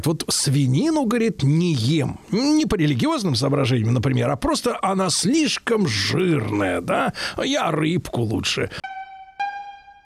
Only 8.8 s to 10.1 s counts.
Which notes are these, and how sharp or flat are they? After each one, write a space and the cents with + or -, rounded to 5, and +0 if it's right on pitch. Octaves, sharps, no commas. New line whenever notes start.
G5 -35
G5 +45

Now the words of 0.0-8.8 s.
вот свинину, говорит, не ем. Не по религиозным соображениям, например, а просто она слишком жирная, да, я рыбку лучше.